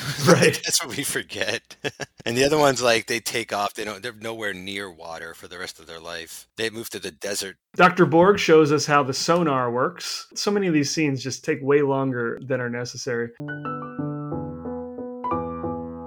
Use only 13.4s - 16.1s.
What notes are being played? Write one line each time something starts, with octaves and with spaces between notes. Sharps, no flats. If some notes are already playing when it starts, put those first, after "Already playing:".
Already playing: D3
F#6
B3 E6
D6
D3
E2
B3
B3
B5
E2 D6
E2